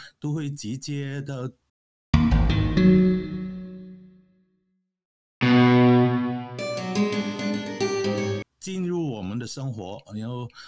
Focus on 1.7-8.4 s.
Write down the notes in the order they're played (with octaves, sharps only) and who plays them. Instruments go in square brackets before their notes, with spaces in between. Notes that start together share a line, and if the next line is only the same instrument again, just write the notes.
[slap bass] D#2
G#1
D#3
F#3
[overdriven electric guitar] B2
[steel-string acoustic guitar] D5
F#3
G#3
D4
D4
D4
A#4
G4
G#2
C#5